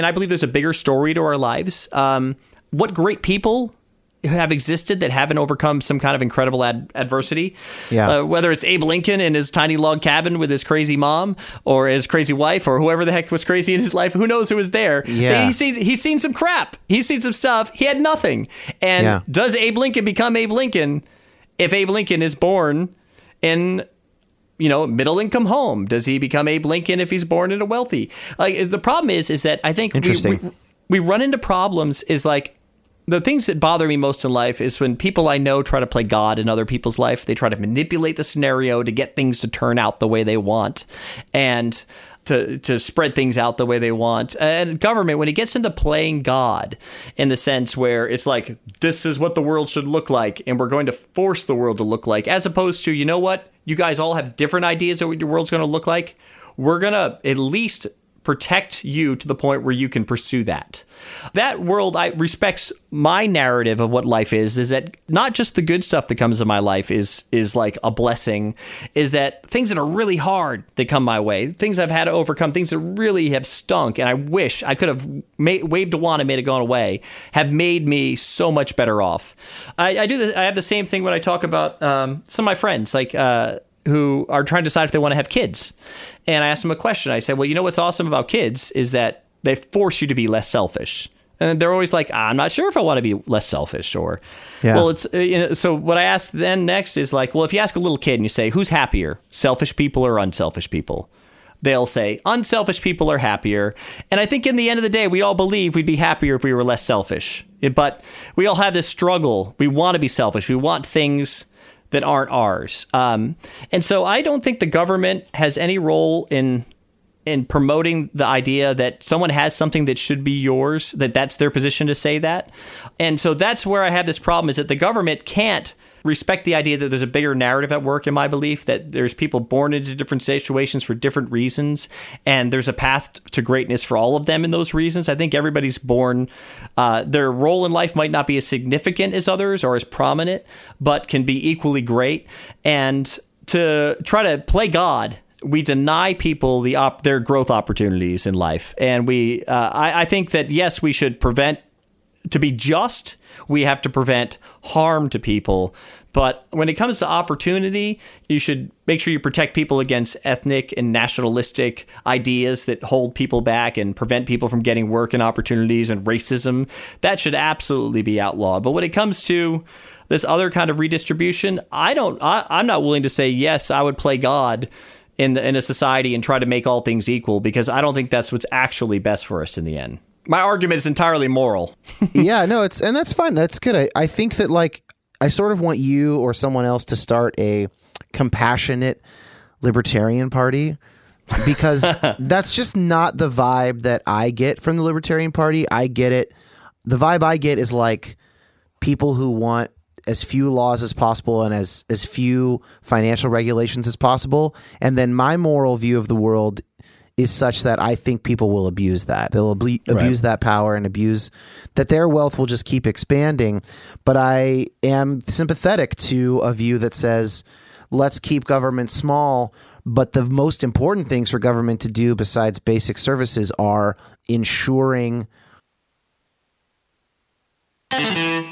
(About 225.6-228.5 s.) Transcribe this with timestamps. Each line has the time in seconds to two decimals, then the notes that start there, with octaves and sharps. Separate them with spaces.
227.93 C4
227.98 D3
228.04 A3
228.10 F#3
228.16 E3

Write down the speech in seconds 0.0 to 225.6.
And I believe there's a bigger story to our lives. Um, what great people have existed that haven't overcome some kind of incredible ad- adversity. Yeah. Uh, whether it's Abe Lincoln in his tiny log cabin with his crazy mom or his crazy wife or whoever the heck was crazy in his life, who knows who was there. Yeah. He's seen, he's seen some crap. He's seen some stuff. He had nothing. And Yeah. does Abe Lincoln become Abe Lincoln if Abe Lincoln is born in you know, middle income home? Does he become Abe Lincoln if he's born in a wealthy? Like the problem is, is that I think we, Interesting. we, we run into problems. Is like the things that bother me most in life is when people I know try to play God in other people's life. They try to manipulate the scenario to get things to turn out the way they want, and to to spread things out the way they want. And government, when it gets into playing God, in the sense where it's like this is what the world should look like, and we're going to force the world to look like, as opposed to you know what, you guys all have different ideas of what your world's going to look like. We're gonna at least protect you to the point where you can pursue that. That world I respects my narrative of what life is is that not just the good stuff that comes in my life is is like a blessing is that things that are really hard that come my way, things I've had to overcome, things that really have stunk and I wish I could have made, waved a wand and made it gone away, have made me so much better off. I, I do this, I have the same thing when I talk about um, some of my friends like uh, who are trying to decide if they want to have kids. And I asked them a question. I said, Well, you know what's awesome about kids is that they force you to be less selfish. And they're always like, I'm not sure if I want to be less selfish. Or, Yeah. well, it's uh, you know, so what I asked then next is like, well, if you ask a little kid and you say, who's happier, selfish people or unselfish people? They'll say unselfish people are happier. And I think in the end of the day, we all believe we'd be happier if we were less selfish. But we all have this struggle. We want to be selfish. We want things that aren't ours. Um, and so I don't think the government has any role in in promoting the idea that someone has something that should be yours, that that's their position to say that. And so that's where I have this problem is that the government can't respect the idea that there's a bigger narrative at work in my belief that there's people born into different situations for different reasons and there's a path to greatness for all of them in those reasons i think everybody's born uh, their role in life might not be as significant as others or as prominent but can be equally great and to try to play god we deny people the op- their growth opportunities in life, and we. Uh, I, I think that yes, we should prevent. To be just, we have to prevent harm to people. But when it comes to opportunity, you should make sure you protect people against ethnic and nationalistic ideas that hold people back and prevent people from getting work and opportunities and racism. That should absolutely be outlawed. But when it comes to this other kind of redistribution, I don't. I, I'm not willing to say yes. I would play God in the, in a society and try to make all things equal because I don't think that's what's actually best for us in the end. My argument is entirely moral. yeah, no, it's and that's fine. That's good. I, I think that like I sort of want you or someone else to start a compassionate libertarian party because that's just not the vibe that I get from the libertarian party. I get it. The vibe I get is like people who want as few laws as possible and as as few financial regulations as possible. And then my moral view of the world is such that I think people will abuse that. They'll abu- abuse that power and abuse that their wealth will just keep expanding. But I am sympathetic to a view that says, let's keep government small. But the most important things for government to do, besides basic services, are ensuring